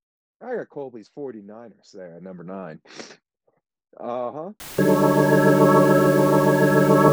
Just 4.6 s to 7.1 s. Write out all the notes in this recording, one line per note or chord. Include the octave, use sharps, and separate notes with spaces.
D3 F#3 G3 D#4 A4 C#5